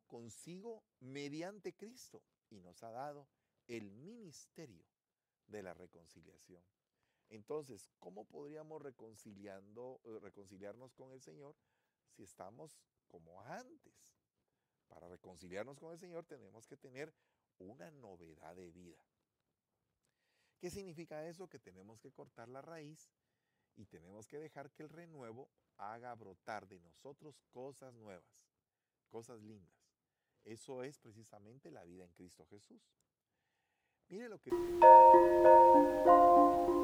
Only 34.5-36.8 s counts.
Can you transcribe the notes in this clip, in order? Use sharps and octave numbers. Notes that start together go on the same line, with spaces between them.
F4
C5 D#5 A#5
F4
C5 D#5 A#5
D4
F4 C5 F5 C6
D4
F4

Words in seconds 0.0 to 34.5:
consigo mediante Cristo y nos ha dado el ministerio de la reconciliación. Entonces, ¿cómo podríamos reconciliando, eh, reconciliarnos con el Señor si estamos como antes? Para reconciliarnos con el Señor tenemos que tener una novedad de vida. ¿Qué significa eso? Que tenemos que cortar la raíz y tenemos que dejar que el renuevo haga brotar de nosotros cosas nuevas, cosas lindas. Eso es precisamente la vida en Cristo Jesús. Mire lo que